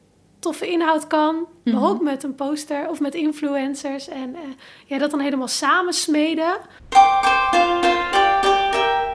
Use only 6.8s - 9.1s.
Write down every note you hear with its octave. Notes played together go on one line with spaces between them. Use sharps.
C5 G5 D6
C5 G5 D6
F4 C5 F5
F4 C5 F5
G4 D5 G5 D6
G4 D5 G5 D6
A#4 E5 G5